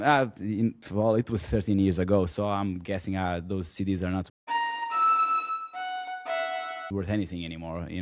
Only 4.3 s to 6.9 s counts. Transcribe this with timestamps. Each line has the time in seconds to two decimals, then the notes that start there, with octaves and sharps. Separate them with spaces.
4.48 A#5
4.92 E6
5.74 F#5
6.26 E5 F#5